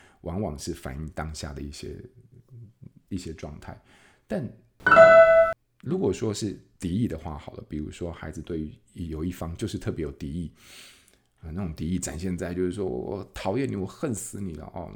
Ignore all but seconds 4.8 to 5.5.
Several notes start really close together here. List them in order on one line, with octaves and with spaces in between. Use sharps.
F#6 E6 E5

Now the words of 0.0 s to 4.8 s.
往往是反映当下的一些一些状态。但